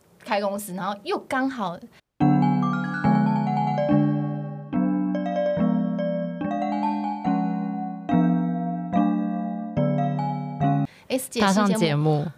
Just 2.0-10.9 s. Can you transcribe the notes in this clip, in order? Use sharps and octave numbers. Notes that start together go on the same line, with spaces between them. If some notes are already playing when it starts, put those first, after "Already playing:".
D3 F#3 B3 D4 F#5
G#5
D6
F6
G#6
F#6
D3 F3 G#3 B3 G#5
G#5
A5
G#5
F#5
G#5
F#5
D5
D3 G#3 D4
F#3 B3 D4
D5
F5
D5
D5
F3 G#3 B3
D5
G#3 D4
F5
F#5
G#5
A5
G#5
F3 G#3 C#4 F#5
F3 B3 D4 F5
F#3 A3 D4 F5
D3 F#3 B3 D5
F5
G#5
D3 G#3 C#4 F5